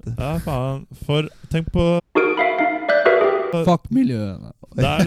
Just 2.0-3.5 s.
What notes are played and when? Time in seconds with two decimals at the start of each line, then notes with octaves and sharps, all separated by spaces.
2.15 D#4 F#4 G#4 A#4 D7
2.37 E5 F5 B5
2.59 D#4 F5
2.89 D5 E5 F#6 G6
3.05 F#4 G#4 A#4 B4 E5
3.21 G4 G#4